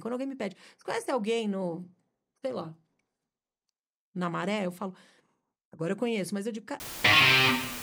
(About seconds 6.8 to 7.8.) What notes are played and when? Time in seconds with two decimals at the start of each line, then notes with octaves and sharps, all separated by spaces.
7.05 G#2
7.13 D#3
7.21 C3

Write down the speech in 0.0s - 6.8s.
Quando alguém me pede, você conhece alguém no, sei lá, na maré? Eu falo, agora eu conheço, mas eu digo,